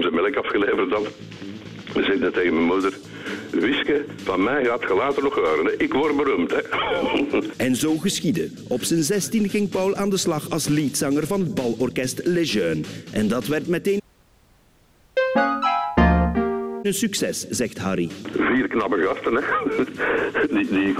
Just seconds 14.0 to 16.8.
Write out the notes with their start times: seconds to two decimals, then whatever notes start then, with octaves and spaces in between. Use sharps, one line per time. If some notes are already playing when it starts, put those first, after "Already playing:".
15.17 C5
15.35 A#3 C#4 C#5 F5 D#6 F#6
15.62 F5 G5 G#5 B5 E6
15.97 D2 F3 A#3 F4 D#5
16.35 A#3 G4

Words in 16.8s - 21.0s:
een succes, zegt Harry. Vier knappe gasten, hè. Die, die